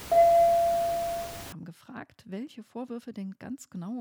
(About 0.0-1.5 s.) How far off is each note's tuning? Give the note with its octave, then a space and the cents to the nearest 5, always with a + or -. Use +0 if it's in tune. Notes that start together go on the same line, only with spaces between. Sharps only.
F5 -45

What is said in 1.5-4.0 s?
haben gefragt, welche Vorwürfe denn ganz genau